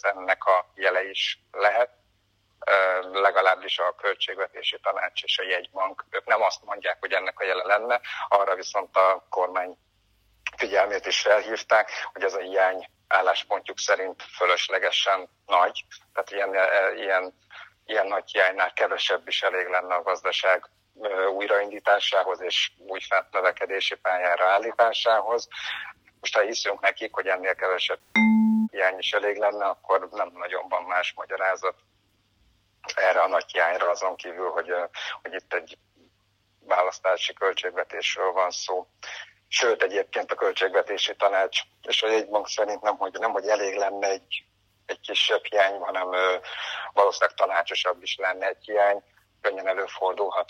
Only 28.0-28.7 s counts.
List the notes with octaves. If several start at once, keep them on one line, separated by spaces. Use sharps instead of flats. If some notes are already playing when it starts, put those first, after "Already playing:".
A3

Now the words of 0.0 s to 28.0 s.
ennek a jele is lehet legalábbis a költségvetési tanács és a jegybank, ők nem azt mondják, hogy ennek a jele lenne, arra viszont a kormány figyelmét is felhívták, hogy ez a hiány álláspontjuk szerint fölöslegesen nagy, tehát ilyen, ilyen, ilyen nagy hiánynál kevesebb is elég lenne a gazdaság újraindításához és új növekedési pályára állításához. Most ha hiszünk nekik, hogy ennél kevesebb